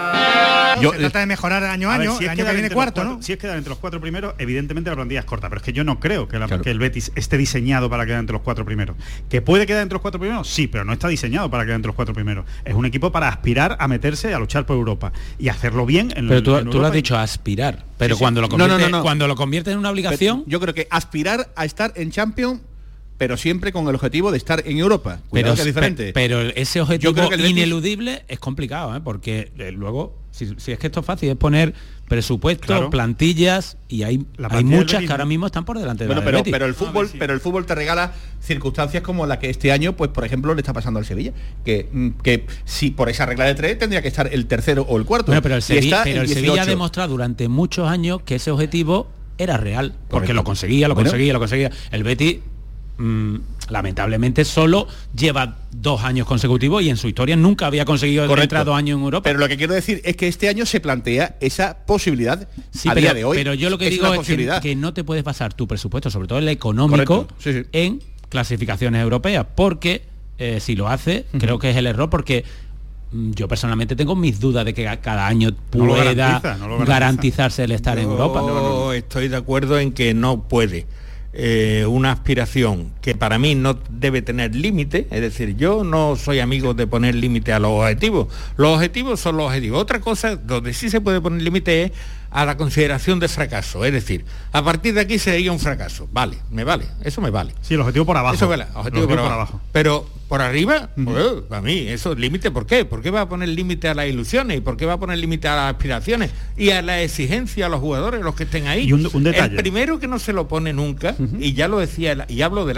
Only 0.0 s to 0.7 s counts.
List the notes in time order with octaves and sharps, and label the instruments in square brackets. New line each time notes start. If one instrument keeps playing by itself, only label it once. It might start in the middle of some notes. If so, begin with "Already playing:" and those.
Already playing: [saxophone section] D3 F3
[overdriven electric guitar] C4
A#3
C4